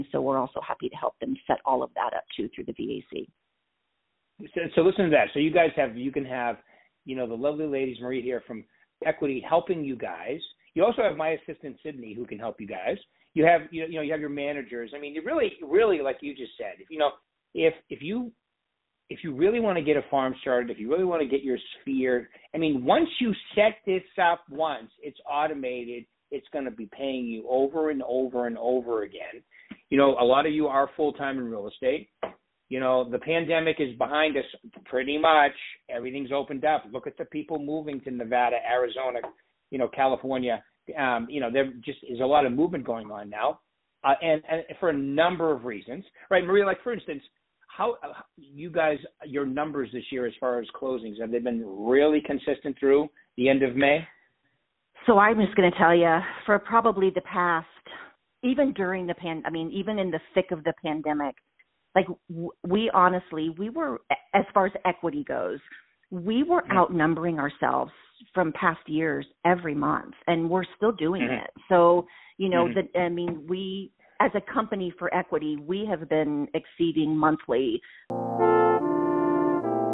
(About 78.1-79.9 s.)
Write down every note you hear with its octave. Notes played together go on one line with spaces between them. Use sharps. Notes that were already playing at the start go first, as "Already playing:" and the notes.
Already playing: A#2 F3 C4
F4 A4
D2 C3 E3 D4 F4
A#2 A3 C4 E4 G4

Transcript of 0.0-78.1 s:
And so we're also happy to help them set all of that up too through the VAC. So, so listen to that. So you guys have, you can have, you know, the lovely ladies, Marie here from equity helping you guys. You also have my assistant Sydney who can help you guys. You have you know you have your managers. I mean, you really really like you just said. If you know if if you if you really want to get a farm started, if you really want to get your sphere, I mean, once you set this up once, it's automated. It's going to be paying you over and over and over again. You know, a lot of you are full time in real estate you know, the pandemic is behind us pretty much. Everything's opened up. Look at the people moving to Nevada, Arizona, you know, California. Um, you know, there just is a lot of movement going on now, uh, and, and for a number of reasons, right? Maria, like for instance, how you guys your numbers this year as far as closings have they been really consistent through the end of May? So I'm just going to tell you for probably the past even during the pan I mean even in the thick of the pandemic like we honestly we were as far as equity goes we were mm-hmm. outnumbering ourselves from past years every month and we're still doing mm-hmm. it so you know mm-hmm. that i mean we as a company for equity we have been exceeding monthly